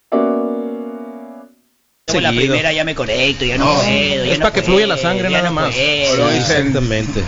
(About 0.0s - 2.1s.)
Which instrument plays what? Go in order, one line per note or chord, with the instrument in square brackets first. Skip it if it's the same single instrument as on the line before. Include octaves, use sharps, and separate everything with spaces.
[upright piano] A#3 B3 C#4 F#4 D5 E5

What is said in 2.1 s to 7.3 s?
seguido. ya me conecto, ya no puedo, ya es no para que fluya la sangre nada más. Pero dicen, Exactamente.